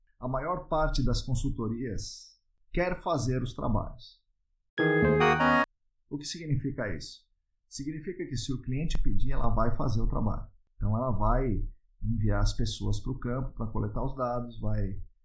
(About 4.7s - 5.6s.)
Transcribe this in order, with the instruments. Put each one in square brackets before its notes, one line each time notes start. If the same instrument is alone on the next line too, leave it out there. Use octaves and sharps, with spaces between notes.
[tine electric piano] D#3 E3 G#6 [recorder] G#4
[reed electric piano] D#2 [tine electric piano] A3 C5
[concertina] A#3 F#4 D#6 [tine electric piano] G5 F#6
[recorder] B3 [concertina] C#4 D#5 A#5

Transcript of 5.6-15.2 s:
O que significa isso? Significa que se o cliente pedir, ela vai fazer o trabalho. Então ela vai enviar as pessoas para o campo para coletar os dados, vai,